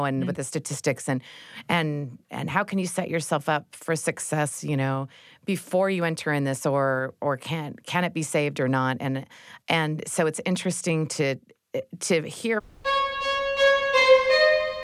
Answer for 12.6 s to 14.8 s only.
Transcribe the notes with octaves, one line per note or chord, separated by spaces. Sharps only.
C#5
C#5
C#5
C5
D#5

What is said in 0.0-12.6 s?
and mm-hmm. with the statistics and and and how can you set yourself up for success you know before you enter in this or or can can it be saved or not and and so it's interesting to to hear